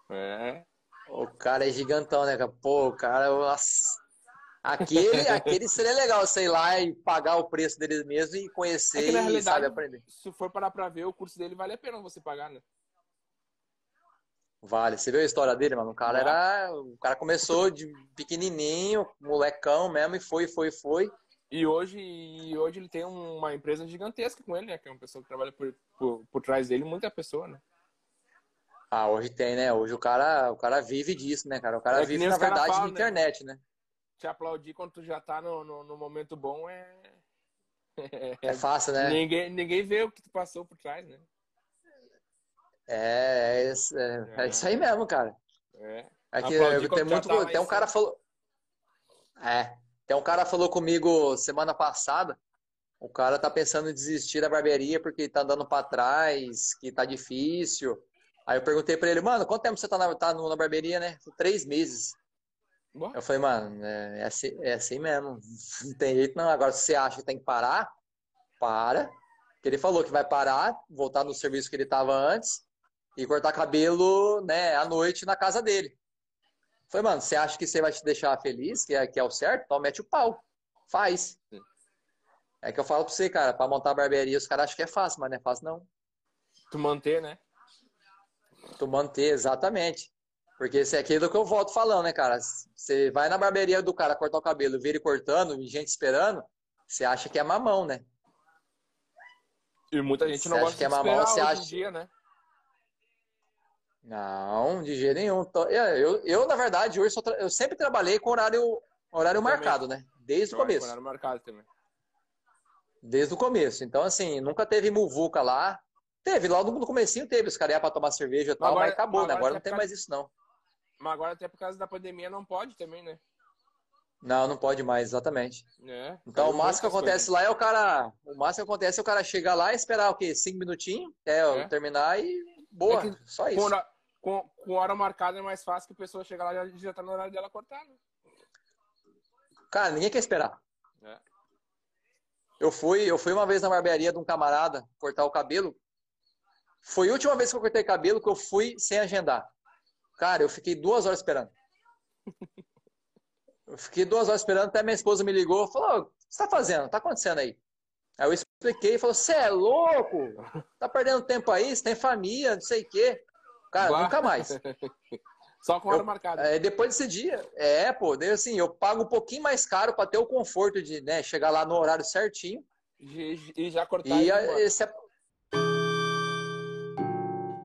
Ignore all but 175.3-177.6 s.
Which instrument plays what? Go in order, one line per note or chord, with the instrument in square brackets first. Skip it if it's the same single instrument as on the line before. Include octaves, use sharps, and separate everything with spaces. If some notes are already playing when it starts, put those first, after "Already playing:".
[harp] C3 E3 D#6 [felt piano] D4 [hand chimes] G#4 [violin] D6 G6
[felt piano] A#2 D3 F#3 [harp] C#5 [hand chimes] G5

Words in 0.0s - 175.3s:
É. O cara é gigantão, né? Pô, o cara, nossa. Aquele, aquele seria legal, sei lá, e pagar o preço dele mesmo e É conhecer na e, sabe, aprender. Se for parar pra ver, o curso dele vale a pena você pagar, né? Vale. Você viu a história dele, mano? O cara era. O cara começou de pequenininho, molecão mesmo, e foi, foi, foi. E hoje, e hoje ele tem uma empresa gigantesca com ele, né? Que é uma pessoa que trabalha por, por, por trás dele, muita pessoa, né? Ah, hoje tem, né? Hoje o cara, o cara vive disso, né, cara? O cara É vive, na verdade, falam, na né? internet, né? Te aplaudir quando tu já tá no, no, no momento bom é. É fácil, né? Ninguém, ninguém vê o que tu passou por trás, né? É, é, isso- é- é isso aí mesmo, cara. É. É que Aplaudir tem muito. tá tem em um cara falou. É. Tem um cara falou comigo semana passada. O cara tá pensando em desistir da barbearia porque tá andando pra trás, que tá difícil. Aí eu perguntei pra ele, mano, quanto tempo você tá na, tá na barbearia, né? Três meses. Bom, Eu falei, mano, é, é assim, é assim mesmo. Não tem jeito não. Agora, se você acha que tem que parar, para. Porque ele falou que vai parar, voltar no serviço que ele tava antes e cortar cabelo, né, à noite na casa dele. Eu Falei, mano, você acha que você vai te deixar feliz, que é, que é o certo? Então mete o pau. Faz. Sim. É que eu falo pra você, cara, pra montar barbearia, os caras acham que é fácil, mas não é fácil, não. tu manter, né? Tu manter, exatamente. Porque isso é aquilo que eu volto falando, né, cara? Você vai na barbearia do cara cortar o cabelo, vê ele cortando, e gente esperando, você acha que é mamão, né? E muita gente Você não acha gosta que é mamão, você acha- dia, né? Não, de jeito nenhum. É, Eu, eu, na verdade, hoje tra- eu sempre trabalhei com horário, horário Também. marcado, né? Desde o começo. Horário marcado também. Desde o começo. Então, assim, nunca teve muvuca lá. Teve, logo no comecinho teve, os caras iam pra tomar cerveja e tal, agora- mas acabou, né? agora Agora não tem mais isso, não. Mas agora, até por causa da pandemia, não pode também, né? Não, não pode mais, exatamente. É. Então, o máximo que acontece coisas. lá é o cara. O máximo que acontece é o cara chegar lá e esperar o quê? Cinco minutinhos até eu É. terminar e boa. É que Só Com isso. hora, com, com hora marcada é mais fácil que a pessoa chegar lá e já, tá no horário dela cortar, né? Cara, ninguém quer esperar. É. Eu fui, eu fui uma vez na barbearia de um camarada cortar o cabelo. Foi a última vez que eu cortei cabelo que eu fui sem agendar. Cara, eu fiquei duas horas esperando. Eu fiquei duas horas esperando, até minha esposa me ligou, falou, "Ô, o que você tá fazendo? Tá acontecendo aí? Aí eu expliquei e falou, você é louco? Tá perdendo tempo aí, você tem família, não sei o quê. Cara, Bah. nunca mais. Só com hora Eu- marcada. É, depois desse dia, é, pô, daí assim, eu pago um pouquinho mais caro pra ter o conforto de, né, chegar lá no horário certinho E, e já cortar e, e esse-